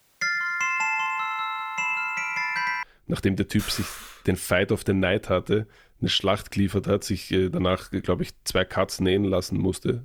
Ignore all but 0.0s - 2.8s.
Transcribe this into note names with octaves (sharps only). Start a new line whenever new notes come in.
F6 A6 C7
C6
C6 C7 E7
A5 C7 E7
C6
E6
E6
E6
B5 C7 E7
F6
B5 B6 D7
B5 A6 C7
B5 G6 B6
B6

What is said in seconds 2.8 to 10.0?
Nachdem der Typ sich den Fight of the Night hatte, eine Schlacht geliefert hat, sich äh, danach, glaube ich, zwei Cuts nähen lassen musste.